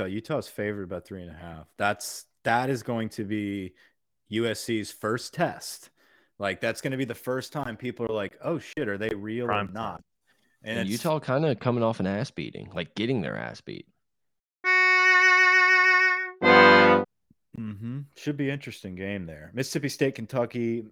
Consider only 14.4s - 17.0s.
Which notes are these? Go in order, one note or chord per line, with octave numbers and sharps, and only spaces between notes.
F#4
G2 F3 B3 C5